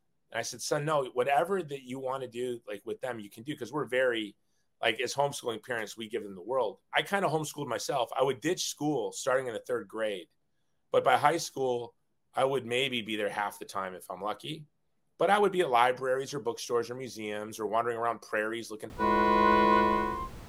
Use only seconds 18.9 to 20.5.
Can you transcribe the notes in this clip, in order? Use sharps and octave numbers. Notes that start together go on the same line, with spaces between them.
A2 G#3 F4 F#4 B4 C6